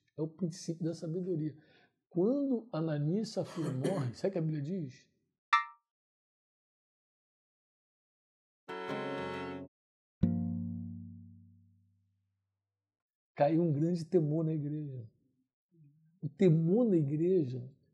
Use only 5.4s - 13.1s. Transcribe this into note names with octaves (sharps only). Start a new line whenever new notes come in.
A#5 D6 E6 A6 A#6 C7
F#3 C#4 E4 A4
C#3 G#3 C4
F#2
E5
G2 F3 A#3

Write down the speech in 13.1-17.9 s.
Caiu um grande temor na igreja. O temor na igreja,